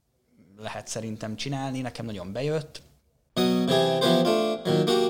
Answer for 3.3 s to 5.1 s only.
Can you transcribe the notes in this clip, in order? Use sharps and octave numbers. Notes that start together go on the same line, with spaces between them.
B2 F#3 F#5 D#6
C3 E3 G4 G#4
E3 F3 B3 G4 B4 C5
A3 D4 F4
A#2 D#3 F#3
A#3 F#4 G4 F#5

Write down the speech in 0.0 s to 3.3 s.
lehet szerintem csinálni, nekem nagyon bejött,